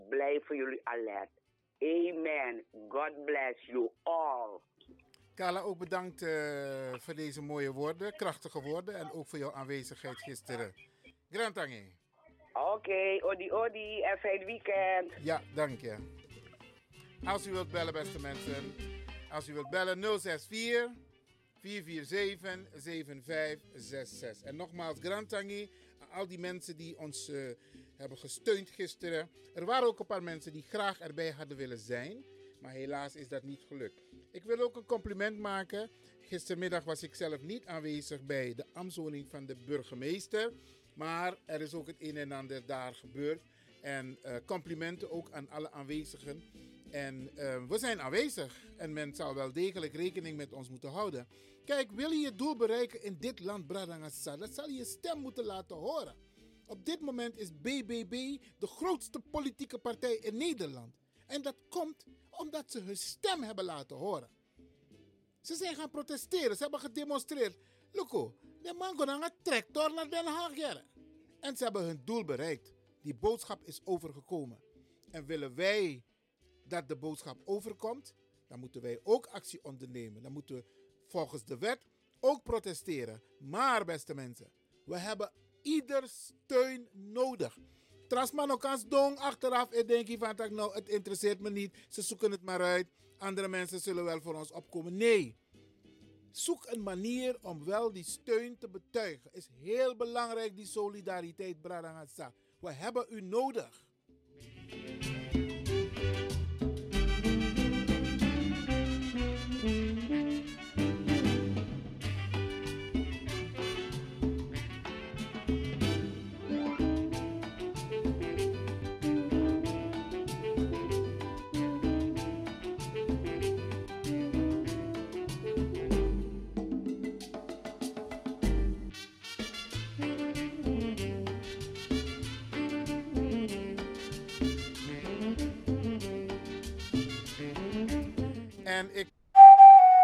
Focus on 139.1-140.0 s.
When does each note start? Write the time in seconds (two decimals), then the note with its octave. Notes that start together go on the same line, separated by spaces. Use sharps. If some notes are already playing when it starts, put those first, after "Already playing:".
139.36 G5
139.57 G5
139.78 F#5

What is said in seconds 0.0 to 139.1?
blijven jullie alert. Amen. God bless you all. Kala, ook bedankt uh, voor deze mooie woorden, krachtige woorden en ook voor jouw aanwezigheid gisteren. Grantangi. Oké, okay, odi odi en fijn weekend. Ja, dank je. Als u wilt bellen, beste mensen, als u wilt bellen 064 447 7566. En nogmaals, Grantangi, al die mensen die ons uh, hebben gesteund gisteren. Er waren ook een paar mensen die graag erbij hadden willen zijn. Maar helaas is dat niet gelukt. Ik wil ook een compliment maken. Gistermiddag was ik zelf niet aanwezig bij de ambtswoning van de burgemeester. Maar er is ook het een en ander daar gebeurd. En uh, complimenten ook aan alle aanwezigen. En uh, we zijn aanwezig. En men zal wel degelijk rekening met ons moeten houden. Kijk, wil je je doel bereiken in dit land, Bradangassa, dan zal je stem moeten laten horen. Op dit moment is BBB de grootste politieke partij in Nederland. En dat komt omdat ze hun stem hebben laten horen. Ze zijn gaan protesteren, ze hebben gedemonstreerd. Loco, de gaat een tractor naar Den Haag. En ze hebben hun doel bereikt. Die boodschap is overgekomen. En willen wij dat de boodschap overkomt, dan moeten wij ook actie ondernemen. Dan moeten we volgens de wet ook protesteren. Maar, beste mensen, we hebben ieder steun nodig. Trasman ook als dong achteraf. Ik denk van dat nou, het interesseert me niet. Ze zoeken het maar uit. Andere mensen zullen wel voor ons opkomen. Nee. Zoek een manier om wel die steun te betuigen. Is heel belangrijk die solidariteit, Bradangatsa. We hebben u nodig. Ik